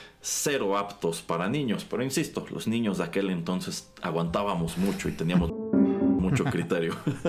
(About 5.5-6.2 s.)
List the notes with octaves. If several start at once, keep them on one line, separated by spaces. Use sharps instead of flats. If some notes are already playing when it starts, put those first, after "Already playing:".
Already playing: A3
G3
G3